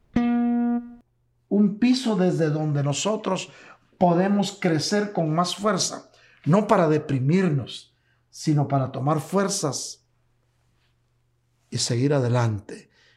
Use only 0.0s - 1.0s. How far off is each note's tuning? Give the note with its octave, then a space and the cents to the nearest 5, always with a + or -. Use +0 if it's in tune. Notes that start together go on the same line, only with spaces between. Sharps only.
A#3 +40